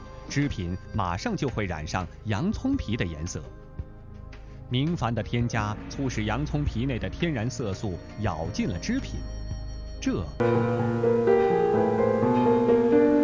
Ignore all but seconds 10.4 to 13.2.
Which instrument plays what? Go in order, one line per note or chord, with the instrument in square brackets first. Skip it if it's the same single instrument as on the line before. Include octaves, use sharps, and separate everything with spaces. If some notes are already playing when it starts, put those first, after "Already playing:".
Already playing: [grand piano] A#2 B4
A#2
A#2
A#3 B4
A#3 G4
F3 G#4
A2 B4
A#3 C5
B2
A#3
A#3
D4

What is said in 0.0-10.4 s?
织品马上就会染上洋葱皮的颜色。明矾的添加促使洋葱皮内的天然色素咬进了织品，这